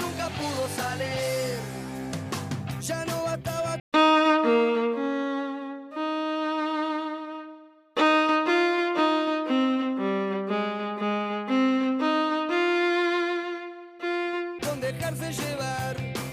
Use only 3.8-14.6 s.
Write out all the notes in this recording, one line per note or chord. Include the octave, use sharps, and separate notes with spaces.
D#4
A#3
C#4
D#4
D#4
F4
D#4
C4
G3
G#3
G#3
C4
D#4
F4
F4